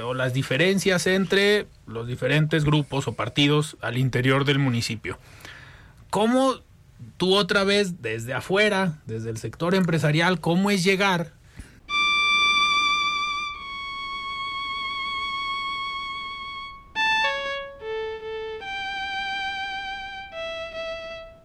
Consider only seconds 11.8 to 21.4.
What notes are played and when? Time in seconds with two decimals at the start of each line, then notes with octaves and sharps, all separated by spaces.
11.91 D6
13.60 C#6
16.97 A5
17.24 C#5
17.81 A4
18.22 A4
18.65 G5
20.34 E5
20.75 E5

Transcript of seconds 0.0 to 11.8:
o las diferencias entre los diferentes grupos o partidos al interior del municipio. ¿Cómo tú otra vez desde afuera, desde el sector empresarial, cómo es llegar